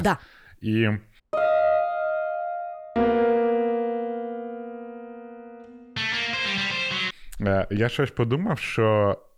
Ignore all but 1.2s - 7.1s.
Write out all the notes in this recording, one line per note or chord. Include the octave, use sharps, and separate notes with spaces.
D#5 F5
A#3 B3
A3
A#3
C5
G3
G3
C5
F#3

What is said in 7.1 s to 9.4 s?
е, я щось подумав, що